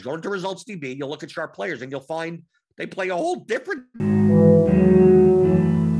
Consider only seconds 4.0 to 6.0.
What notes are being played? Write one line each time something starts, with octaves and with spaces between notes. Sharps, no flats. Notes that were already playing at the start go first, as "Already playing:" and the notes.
Already playing: G#2 D#3 G#3 D#4 F#4
E3
E2 D#3 F#3 G#3
F#2 E3 A3 E4